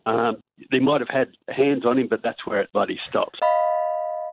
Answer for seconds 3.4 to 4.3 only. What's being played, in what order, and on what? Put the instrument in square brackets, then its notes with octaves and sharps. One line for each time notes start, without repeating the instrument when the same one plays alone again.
[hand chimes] D#5 F5 B5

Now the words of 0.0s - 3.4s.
Um, they might have had hands on him, but that's where it bloody stops.